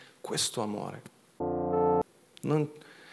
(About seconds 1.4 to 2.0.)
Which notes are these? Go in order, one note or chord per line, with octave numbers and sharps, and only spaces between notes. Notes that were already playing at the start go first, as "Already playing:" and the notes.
Already playing: F2 D3 F3
A4